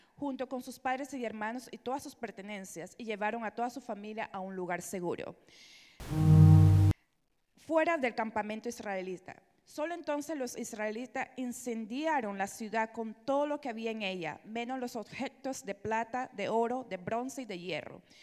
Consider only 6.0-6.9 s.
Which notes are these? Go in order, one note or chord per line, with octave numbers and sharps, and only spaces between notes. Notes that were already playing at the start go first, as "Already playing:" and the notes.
G1 G2 D#3